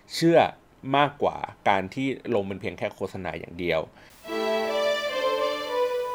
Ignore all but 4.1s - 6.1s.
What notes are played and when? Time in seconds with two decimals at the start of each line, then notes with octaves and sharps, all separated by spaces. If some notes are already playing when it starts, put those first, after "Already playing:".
4.26 A3 E4 G4 E5
4.69 D5
5.12 D4 A4 C5
5.42 D5
5.71 B4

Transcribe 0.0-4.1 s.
เชื่อมากกว่าการที่ลงเป็นเพียงแค่โฆษณาอย่างเดียว